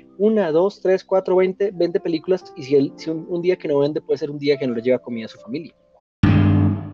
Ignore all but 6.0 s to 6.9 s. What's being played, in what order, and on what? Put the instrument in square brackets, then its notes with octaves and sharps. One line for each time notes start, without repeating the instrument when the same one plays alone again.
[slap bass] G2
D#3
G#3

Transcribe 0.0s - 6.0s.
una, dos, tres, cuatro, veinte, veinte películas y si, él, si un, día que no vende puede ser un día que no le lleva comida a su familia.